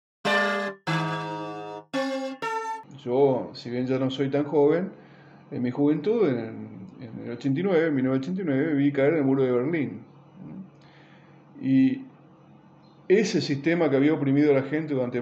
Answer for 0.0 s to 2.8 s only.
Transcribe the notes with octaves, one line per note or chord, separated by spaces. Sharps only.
G3 D5
G#2 D#3
C4
A4